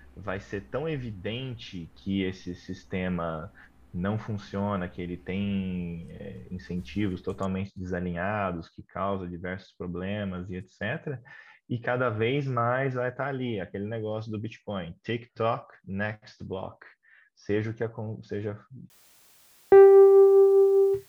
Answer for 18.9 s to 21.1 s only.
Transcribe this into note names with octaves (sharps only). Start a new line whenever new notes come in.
G4